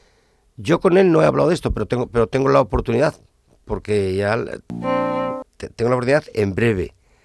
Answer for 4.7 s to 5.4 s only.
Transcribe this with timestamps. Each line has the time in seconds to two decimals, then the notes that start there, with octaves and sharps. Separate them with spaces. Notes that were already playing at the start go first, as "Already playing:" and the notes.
Already playing: A#1
4.82 C4 D4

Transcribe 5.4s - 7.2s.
tengo la oportunidad en breve,